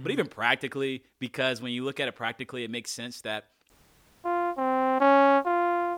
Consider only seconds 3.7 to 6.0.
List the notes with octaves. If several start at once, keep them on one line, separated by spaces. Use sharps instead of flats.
F4
C4
C#4
F4